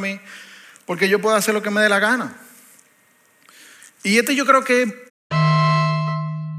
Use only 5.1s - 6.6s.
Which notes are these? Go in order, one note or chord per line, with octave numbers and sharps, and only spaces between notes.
D#3 E5 C6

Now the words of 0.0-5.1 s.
mí, porque yo puedo hacer lo que me dé la gana. Y esto yo creo que es